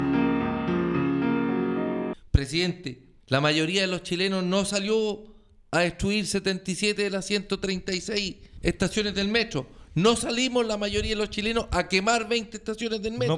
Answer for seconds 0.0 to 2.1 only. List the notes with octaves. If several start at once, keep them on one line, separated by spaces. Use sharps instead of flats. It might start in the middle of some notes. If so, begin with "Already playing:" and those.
Already playing: C#2 C#3 F3
A#3
C#2
F3
C#3
A#3
F#3
D#4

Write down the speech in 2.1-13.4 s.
Presidente, la mayoría de los chilenos no salió a destruir 77 de las 136 estaciones del metro. No salimos la mayoría de los chilenos a quemar 20 estaciones del metro.